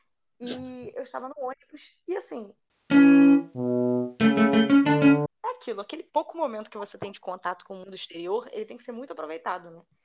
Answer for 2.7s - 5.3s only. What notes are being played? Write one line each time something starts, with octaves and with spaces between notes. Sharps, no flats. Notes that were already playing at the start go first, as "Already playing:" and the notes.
E3 C#4
B2
C#3 A3
A3
A3
C#4
D3 D4
C#4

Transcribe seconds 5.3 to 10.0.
é aquilo, aquele pouco momento que você tem de contato com o mundo exterior, ele tem que ser muito aproveitado, né?